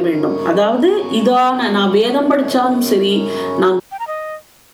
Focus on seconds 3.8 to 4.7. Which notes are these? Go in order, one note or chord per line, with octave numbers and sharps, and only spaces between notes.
G5
A#5
D#5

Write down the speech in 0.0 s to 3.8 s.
வேண்டும். அதாவது இதான நான் வேதம் படித்தாலும் சரி நாம்